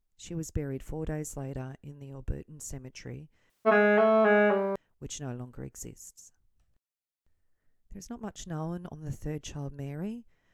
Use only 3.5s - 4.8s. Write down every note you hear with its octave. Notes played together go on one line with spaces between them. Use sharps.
A3
G#3
A3
G#3
G3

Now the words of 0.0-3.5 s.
She was buried four days later in the Alberton Cemetery,